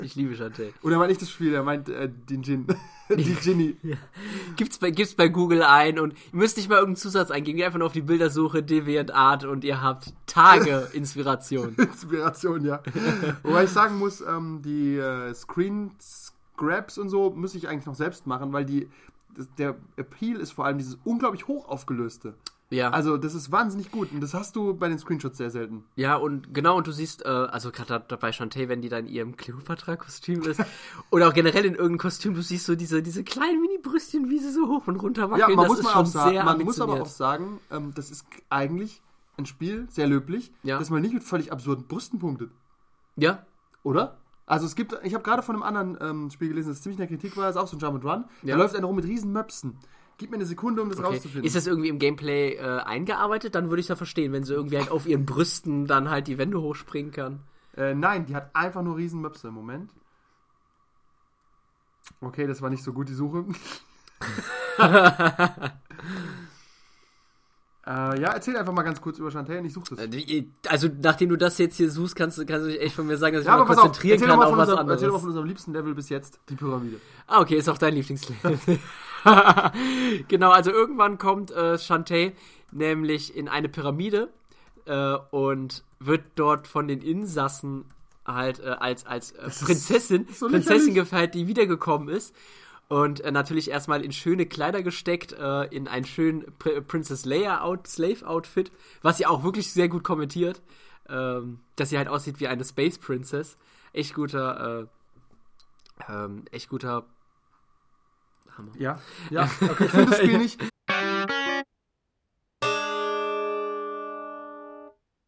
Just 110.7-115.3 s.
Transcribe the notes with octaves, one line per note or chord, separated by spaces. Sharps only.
G3 C#5 F#5
E4 G4
C#4 A#4
F4 D5
G#3 D4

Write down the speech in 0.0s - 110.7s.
Ich liebe Shantae. Und er meint nicht das Spiel, er meint äh, den Gin. die Ginny. Gibt's bei, gibt's bei Google ein und ihr müsst nicht mal irgendeinen Zusatz eingeben. Geht einfach nur auf die Bildersuche DeviantArt und ihr habt Tage Inspiration. Inspiration, ja. Wobei ich sagen muss, ähm, die äh, Screen Scraps und so muss ich eigentlich noch selbst machen, weil die der Appeal ist vor allem dieses unglaublich hoch aufgelöste. Ja. Also das ist wahnsinnig gut und das hast du bei den Screenshots sehr selten. Ja, und genau, und du siehst, äh, also gerade da- bei Shantae, wenn die da in ihrem Cleopatra-Kostüm ist, oder auch generell in irgendeinem Kostüm, du siehst so diese, diese kleinen Mini-Brüstchen, wie sie so hoch und runter Ja, wackeln. man das muss ist mal schon auch sagen, sehr man muss aber auch sagen, ähm, das ist eigentlich ein Spiel sehr löblich, Ja. dass man nicht mit völlig absurden Brüsten punktet, Ja, oder? Also es gibt, ich habe gerade von einem anderen ähm, Spiel gelesen, das ziemlich in der Kritik war, ist auch so ein Jump and Run. Ja. Da läuft einer rum mit riesen Möpsen. Gib mir eine Sekunde, um das okay. rauszufinden. Ist das irgendwie im Gameplay äh, eingearbeitet? Dann würde ich da verstehen, wenn sie irgendwie halt auf ihren Brüsten dann halt die Wände hochspringen kann. Äh, nein, die hat einfach nur riesen Möpse im Moment. Okay, das war nicht so gut, die Suche. äh, ja, erzähl einfach mal ganz kurz über Chantel und ich suche das. Äh, Also, nachdem du das jetzt hier suchst, kannst du, kannst du dich echt von mir sagen, dass ich ja, mich mal auf, konzentrieren erzähl kann auf von was unserem, erzähl doch mal anderes. von unserem liebsten Level bis jetzt, die Pyramide. Ah, okay, ist auch dein Lieblingslevel. genau, also irgendwann kommt äh, Shantae nämlich in eine Pyramide äh, und wird dort von den Insassen halt äh, als, als äh, Prinzessin, so Prinzessin gefeiert, die wiedergekommen ist. Und äh, natürlich erstmal in schöne Kleider gesteckt, äh, in ein schön Pr Princess Leia Out Slave Outfit, was sie auch wirklich sehr gut kommentiert, ähm, dass sie halt aussieht wie eine Space Princess. Echt guter, äh, ähm, echt guter Hammer. Ja, ja, okay, ich finde das Spiel nicht.